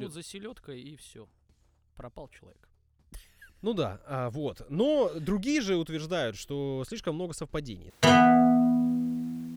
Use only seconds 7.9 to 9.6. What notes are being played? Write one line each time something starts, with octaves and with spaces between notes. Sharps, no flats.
E3 B3